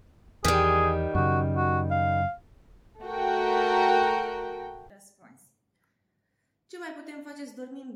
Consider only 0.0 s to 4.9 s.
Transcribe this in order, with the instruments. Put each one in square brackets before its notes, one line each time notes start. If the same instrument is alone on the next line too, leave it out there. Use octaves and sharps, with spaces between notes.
[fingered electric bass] E2 [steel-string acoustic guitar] D#3 G3 [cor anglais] G#4
[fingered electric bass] F#2 C#3 [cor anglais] F#4
[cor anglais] F#4
F5
[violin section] A3 F#4 A#4 G5